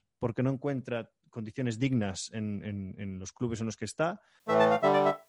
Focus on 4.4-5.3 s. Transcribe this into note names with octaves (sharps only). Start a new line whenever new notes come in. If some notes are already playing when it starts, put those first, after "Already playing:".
A2 E3 A3 E5
A5
F5
D3 G3 E5
D5
E5